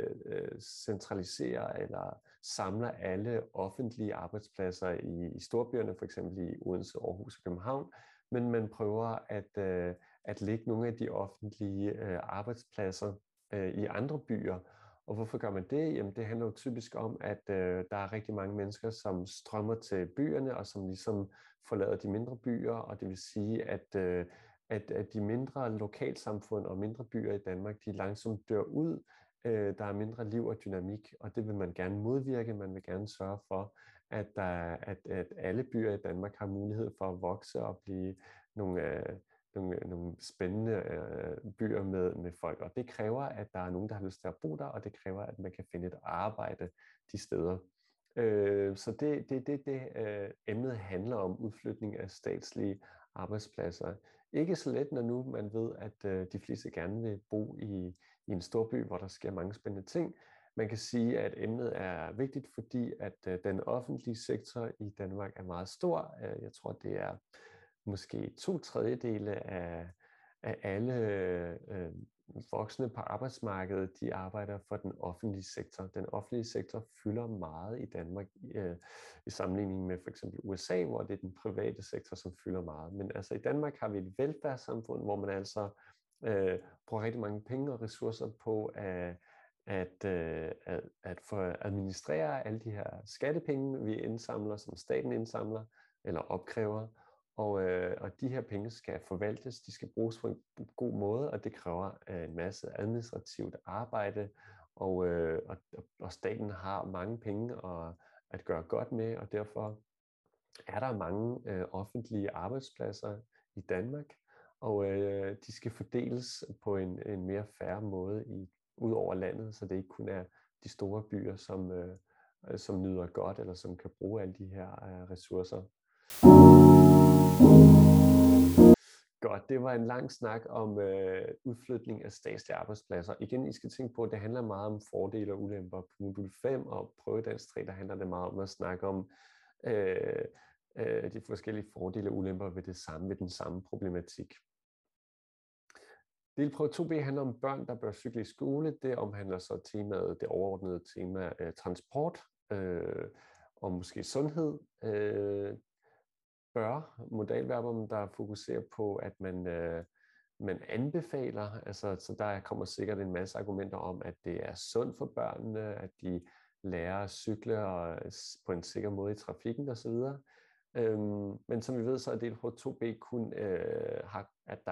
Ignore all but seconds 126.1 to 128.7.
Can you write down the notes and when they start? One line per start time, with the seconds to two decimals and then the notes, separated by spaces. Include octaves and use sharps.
126.23 F#2 D3 F#3 A#3
127.40 F2 D#3 G#3
128.57 F3 A#3 D#4